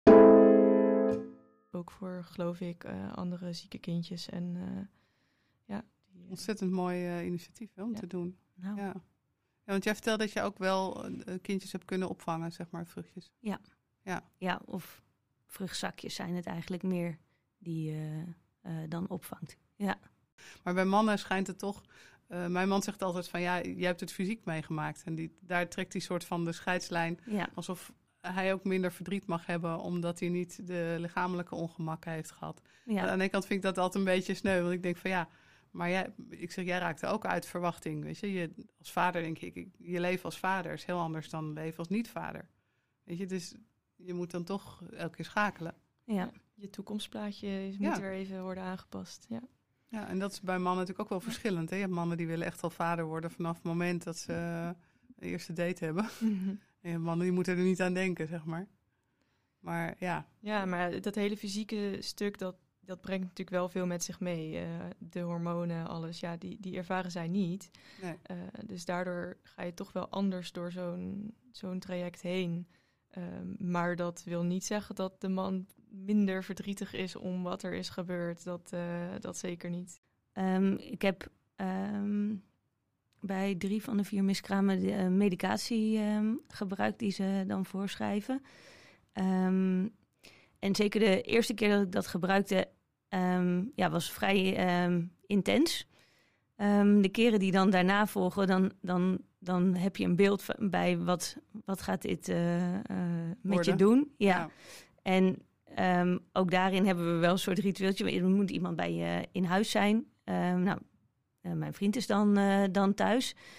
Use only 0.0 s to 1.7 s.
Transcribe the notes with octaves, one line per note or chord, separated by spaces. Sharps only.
G#3 C4 E4 G#4 A4